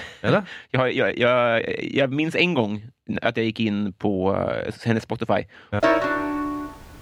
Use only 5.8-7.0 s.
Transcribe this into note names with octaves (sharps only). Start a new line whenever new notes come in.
D#4 E4 A#4 C#5 D5 E5
D4 F#4